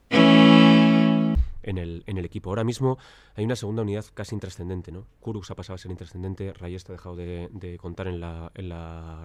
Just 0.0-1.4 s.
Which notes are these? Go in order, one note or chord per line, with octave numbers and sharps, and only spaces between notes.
E3 A3 C#4